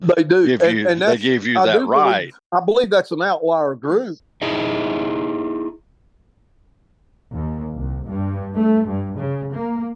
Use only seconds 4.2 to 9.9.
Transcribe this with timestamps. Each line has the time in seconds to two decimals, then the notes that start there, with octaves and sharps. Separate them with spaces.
4.42 D#4 E4 G#4 D#5 E5
7.33 D#2
7.75 C2
8.07 G2
8.57 A3
8.87 G2
9.17 C#3
9.55 A#3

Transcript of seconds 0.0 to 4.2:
They do. Give and, you, and they give you I that right. Believe, I believe that's an outlier group.